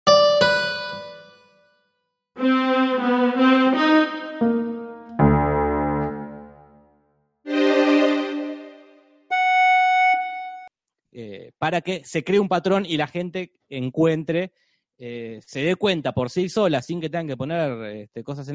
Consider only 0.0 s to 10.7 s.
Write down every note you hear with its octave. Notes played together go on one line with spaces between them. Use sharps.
D5
B4
C4
B3
C4
D#4
A#3
D2
D4 G4 C5 D#5
F#5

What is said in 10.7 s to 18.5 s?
eh, para que se cree un patrón y la gente encuentre, eh, se dé cuenta por sí sola, sin que tengan que poner este, cosas en